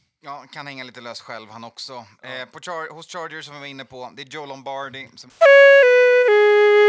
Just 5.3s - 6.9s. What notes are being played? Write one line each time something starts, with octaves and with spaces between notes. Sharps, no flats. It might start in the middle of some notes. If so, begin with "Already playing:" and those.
E5
C#5
B4
B4
G#4